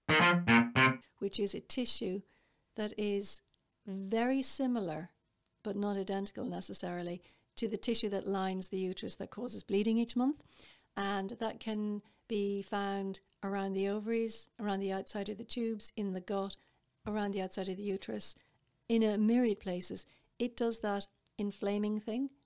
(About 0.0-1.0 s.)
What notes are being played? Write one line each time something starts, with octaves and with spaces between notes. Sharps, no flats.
D#3
F3
A#2
C3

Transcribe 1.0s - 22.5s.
which is a tissue that is very similar, but not identical necessarily, to the tissue that lines the uterus that causes bleeding each month. And that can be found around the ovaries, around the outside of the tubes, in the gut, around the outside of the uterus, in a myriad places. It does that inflaming thing